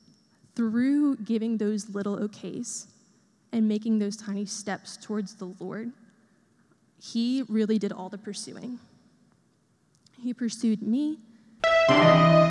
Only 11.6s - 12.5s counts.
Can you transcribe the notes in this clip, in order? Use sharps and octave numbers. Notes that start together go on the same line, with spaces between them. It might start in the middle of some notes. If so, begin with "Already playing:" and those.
E5
C3 D4 D5 C6
E3 D#5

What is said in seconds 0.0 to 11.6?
through giving those little okays and making those tiny steps towards the Lord, he really did all the pursuing. He pursued me